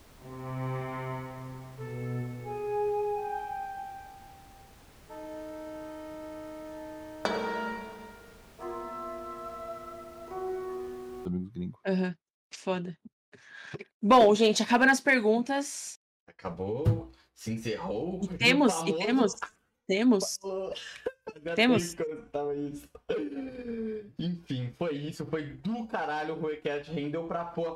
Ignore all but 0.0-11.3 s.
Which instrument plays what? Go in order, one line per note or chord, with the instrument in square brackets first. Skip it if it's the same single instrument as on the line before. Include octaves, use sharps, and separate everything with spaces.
[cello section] C3
[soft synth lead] B2 [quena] A4
[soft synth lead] G#4 [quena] G#5
[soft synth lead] G5
[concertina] D#4 A4
[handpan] G3 A3 [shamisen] E4 [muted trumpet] A#4
[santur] A#3 B3 F4 [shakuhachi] E5
[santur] F#4 B4
B3